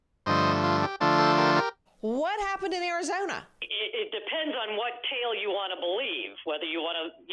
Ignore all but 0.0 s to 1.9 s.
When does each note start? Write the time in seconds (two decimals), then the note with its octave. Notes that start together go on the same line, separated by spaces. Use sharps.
0.26 G2 D3 F3 A3 C5 D#5
0.63 F4
0.83 G4
1.00 D3 F3 A3 D4 F4
1.19 A4 C5
1.38 G4 A#4
1.56 G4 A#4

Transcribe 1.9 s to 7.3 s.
What happened in Arizona? It, it depends on what tale you want to believe, whether you want to, you